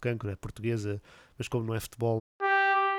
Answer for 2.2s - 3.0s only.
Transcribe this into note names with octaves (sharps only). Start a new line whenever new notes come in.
G4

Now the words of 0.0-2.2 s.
cancro, é portuguesa, mas como não é futebol,